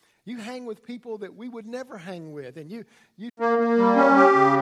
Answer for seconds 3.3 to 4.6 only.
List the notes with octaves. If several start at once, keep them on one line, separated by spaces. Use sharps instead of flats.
A#3
A#3
G3
C#4
G4
C#3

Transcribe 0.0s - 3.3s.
You hang with people that we would never hang with, and you, you